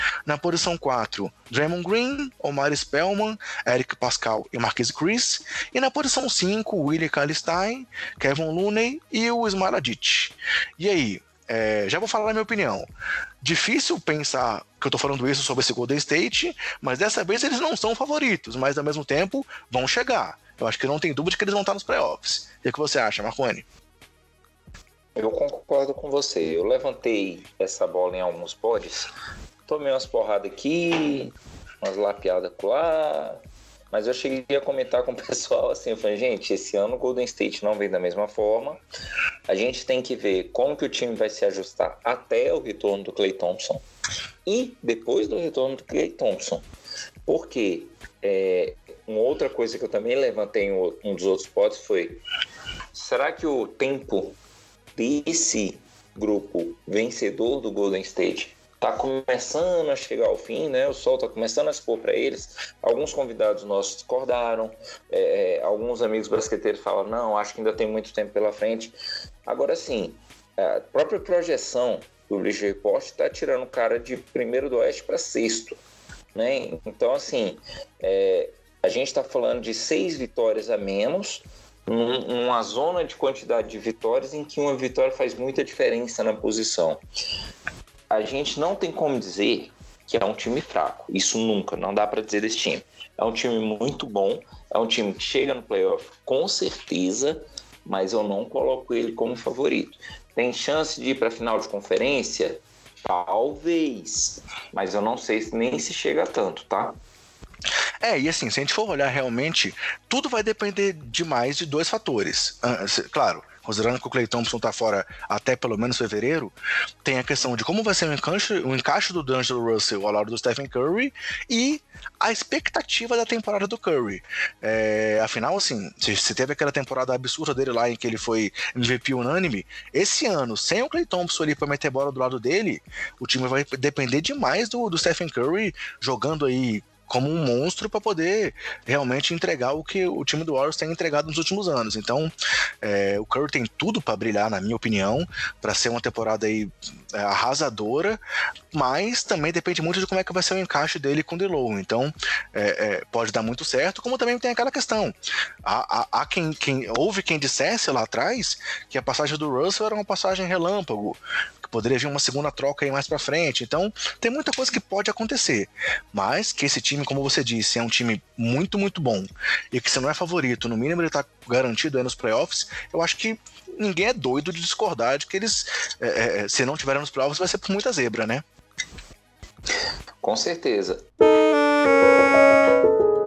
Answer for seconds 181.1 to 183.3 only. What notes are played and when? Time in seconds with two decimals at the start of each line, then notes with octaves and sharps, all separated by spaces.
181.21 D#4 A4
181.53 D4
181.85 C#4 A#4
182.02 B4
182.18 C#5
182.34 D#5
182.51 D#5
182.67 B4
182.84 A4
183.00 G#4